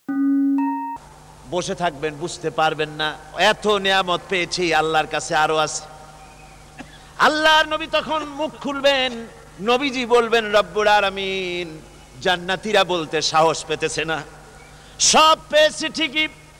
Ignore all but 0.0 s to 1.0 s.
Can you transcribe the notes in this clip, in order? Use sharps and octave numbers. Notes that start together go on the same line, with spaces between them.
C#4
A#5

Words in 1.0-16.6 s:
বসে থাকবেন, বুঝতে পারবেন না। এত নিয়ামত পেয়েছি, আল্লাহর কাছে আরও আছে। আল্লাহর নবী তখন মুখ খুলবেন, নবীজি বলবেন রব্বুর আলামিন। জান্নাতীরা বলতে সাহস পেতেছে না। সব পেয়েছি ঠিকই